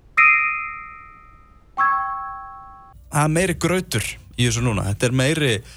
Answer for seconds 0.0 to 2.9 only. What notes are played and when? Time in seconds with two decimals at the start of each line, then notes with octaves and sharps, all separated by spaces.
0.17 D#6 E6 A#6 C7 D7 D#7
1.77 G5 C#6 E6 G#6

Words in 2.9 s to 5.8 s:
það er meiri grautur í þessu núna. Þetta er meiri,